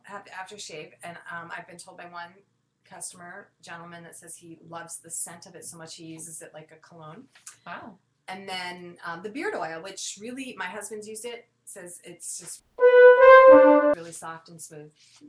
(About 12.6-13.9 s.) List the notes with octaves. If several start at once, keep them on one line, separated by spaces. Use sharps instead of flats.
B4
C5
D4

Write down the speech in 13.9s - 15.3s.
really soft and smooth.